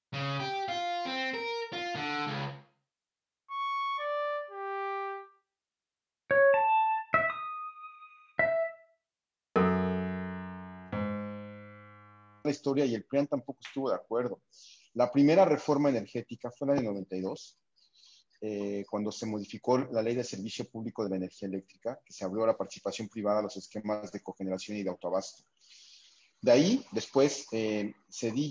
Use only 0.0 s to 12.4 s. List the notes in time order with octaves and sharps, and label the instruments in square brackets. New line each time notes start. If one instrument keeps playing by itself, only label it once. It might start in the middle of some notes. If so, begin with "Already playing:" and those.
[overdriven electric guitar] C#3
G4
F4
C4
A#4
F4
D3
C#2
[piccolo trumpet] C#6
D5
G4
[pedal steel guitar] C#5
A5
E5
D#6
E5
[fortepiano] F#2 [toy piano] A4 A#4
[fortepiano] G#2